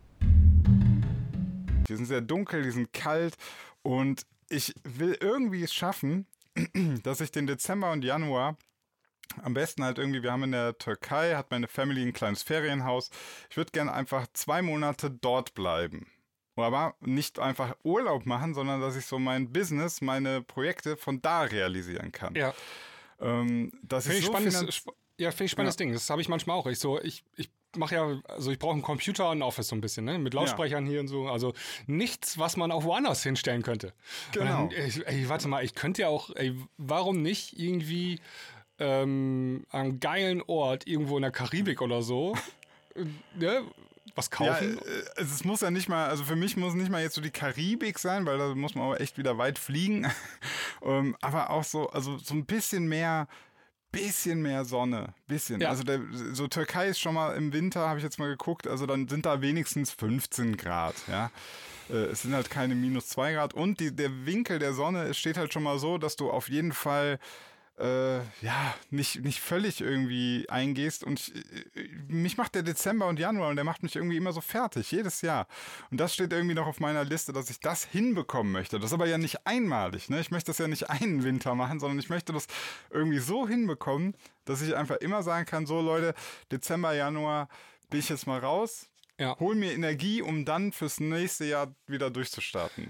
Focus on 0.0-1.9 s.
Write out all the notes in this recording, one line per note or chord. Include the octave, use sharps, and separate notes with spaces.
D#1 F2
A#2 G3
A#2 D4
C#3 E3
F#3
F1 C2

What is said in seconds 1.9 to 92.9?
Die sind sehr dunkel, die sind kalt und ich will irgendwie es schaffen, dass ich den Dezember und Januar am besten halt irgendwie, wir haben in der Türkei, hat meine Family ein kleines Ferienhaus. Ich würde gerne einfach zwei Monate dort bleiben. Aber nicht einfach Urlaub machen, sondern dass ich so mein Business, meine Projekte von da realisieren kann. Ja. Ähm, das ist so spannendes, ja, finde ich spannendes ja. Ding. Das habe ich manchmal auch. Ich so, ich, ich mache ja, also ich brauche einen Computer und ein Office so ein bisschen, ne? Mit Lautsprechern ja. hier und so. Also nichts, was man auch woanders hinstellen könnte. Genau. Dann, ey, ey, warte mal, ich könnte ja auch, ey, warum nicht irgendwie ähm, einem geilen Ort irgendwo in der Karibik oder so ne, was kaufen. Ja, äh, es muss ja nicht mal, also für mich muss nicht mal jetzt so die Karibik sein, weil da muss man aber echt wieder weit fliegen. ähm, aber auch so, also so ein bisschen mehr, bisschen mehr Sonne, bisschen. Ja. Also der, so Türkei ist schon mal im Winter, habe ich jetzt mal geguckt, also dann sind da wenigstens 15 Grad, ja. Äh, es sind halt keine minus 2 Grad und die, der Winkel der Sonne steht halt schon mal so, dass du auf jeden Fall äh, ja, nicht, nicht völlig irgendwie eingehst. Und ich, äh, mich macht der Dezember und Januar und der macht mich irgendwie immer so fertig, jedes Jahr. Und das steht irgendwie noch auf meiner Liste, dass ich das hinbekommen möchte. Das ist aber ja nicht einmalig. Ne? Ich möchte das ja nicht einen Winter machen, sondern ich möchte das irgendwie so hinbekommen, dass ich einfach immer sagen kann, so Leute, Dezember, Januar bin ich jetzt mal raus, ja. Hol mir Energie, um dann fürs nächste Jahr wieder durchzustarten.